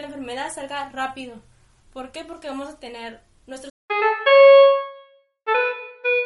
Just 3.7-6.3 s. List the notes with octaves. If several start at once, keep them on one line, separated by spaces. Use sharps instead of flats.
G#4
A4
C#5
A4
B4
B4